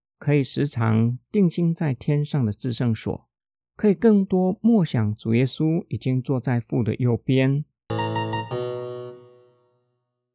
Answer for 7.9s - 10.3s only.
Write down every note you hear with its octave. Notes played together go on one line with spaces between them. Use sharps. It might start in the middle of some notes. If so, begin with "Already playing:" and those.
Already playing: A2 E3
A#5
A#5
A#5
B2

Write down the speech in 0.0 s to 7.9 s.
可以时常定睛在天上的至圣所，可以更多默想主耶稣已经坐在父的右边，